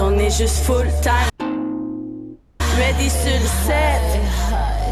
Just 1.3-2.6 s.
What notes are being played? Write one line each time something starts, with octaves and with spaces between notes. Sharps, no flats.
A#2 C4 D#4 A5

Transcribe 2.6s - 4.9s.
ready sur le set.